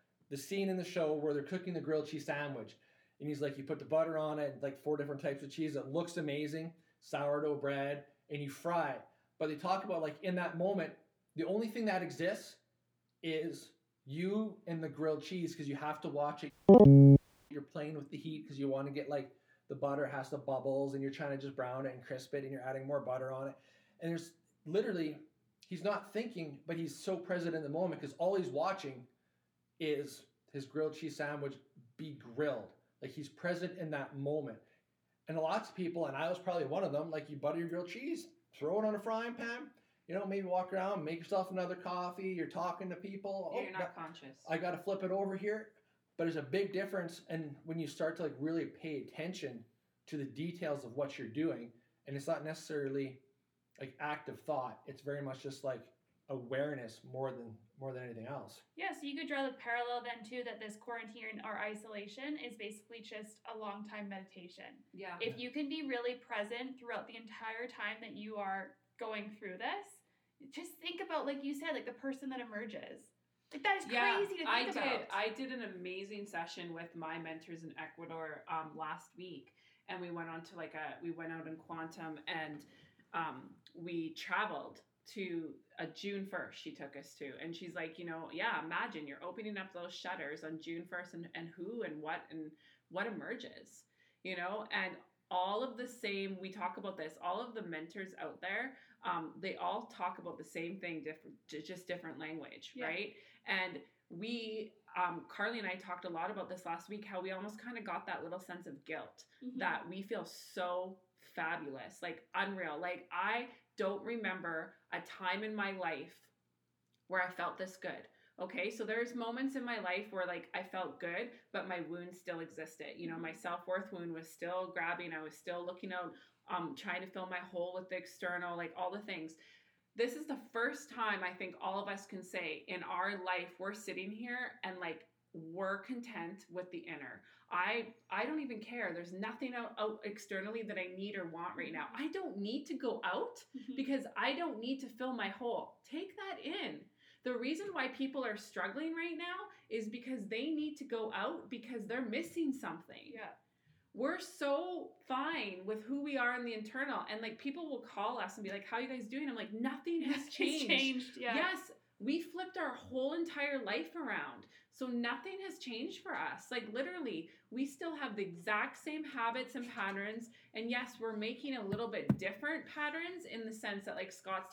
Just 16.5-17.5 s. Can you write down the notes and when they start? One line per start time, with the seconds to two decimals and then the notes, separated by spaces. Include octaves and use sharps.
16.69 G3
16.74 B3
16.80 G#3
16.85 C#3